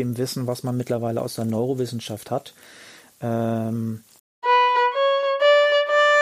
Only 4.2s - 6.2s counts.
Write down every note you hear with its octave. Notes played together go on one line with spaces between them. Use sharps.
B4
C#5
D5
D5